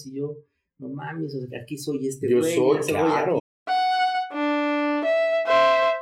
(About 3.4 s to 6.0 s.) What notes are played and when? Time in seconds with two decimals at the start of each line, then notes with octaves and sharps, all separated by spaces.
3.69 F#5
4.33 D4
5.05 E5
5.47 C5 E5